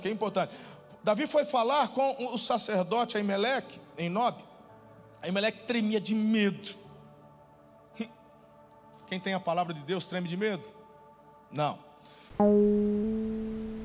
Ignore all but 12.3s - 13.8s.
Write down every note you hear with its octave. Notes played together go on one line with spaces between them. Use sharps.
G#3
A3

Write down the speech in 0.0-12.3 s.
que é importante. Davi foi falar com o sacerdote Aimeleque, em Nob. Aimeleque tremia de medo. Quem tem a palavra de Deus treme de medo? Não.